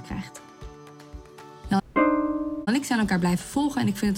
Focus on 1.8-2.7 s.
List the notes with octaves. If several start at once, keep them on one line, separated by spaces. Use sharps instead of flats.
D4 D#4 C5